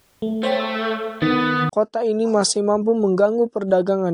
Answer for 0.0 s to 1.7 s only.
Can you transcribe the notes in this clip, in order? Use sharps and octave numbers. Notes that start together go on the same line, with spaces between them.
A3
A3 C5 C#5 G5
E6
D#3 B3 A6